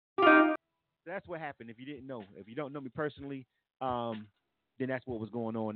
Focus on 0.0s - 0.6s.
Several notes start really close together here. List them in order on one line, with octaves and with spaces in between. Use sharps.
G4 F4 D#4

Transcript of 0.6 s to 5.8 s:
That's what happened. If you didn't know, if you don't know me personally, um, then that's what was going on.